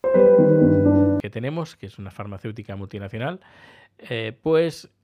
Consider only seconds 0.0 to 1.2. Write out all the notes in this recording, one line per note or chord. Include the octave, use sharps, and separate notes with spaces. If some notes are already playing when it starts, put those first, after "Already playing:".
C5
G3 B4
D#3
G2
D4